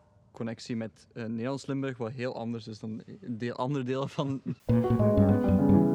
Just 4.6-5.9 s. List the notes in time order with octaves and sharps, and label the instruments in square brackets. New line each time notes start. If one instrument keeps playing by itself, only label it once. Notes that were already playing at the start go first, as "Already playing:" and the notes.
[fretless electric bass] A#2 [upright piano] B4
[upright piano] F#4
[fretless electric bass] A#2
[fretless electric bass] A2 [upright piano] G#3
[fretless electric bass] G2 [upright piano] C#4
[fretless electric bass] G#2 [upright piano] B3
[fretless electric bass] F#2 [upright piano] G3
[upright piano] C#3
[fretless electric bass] G2
[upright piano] E3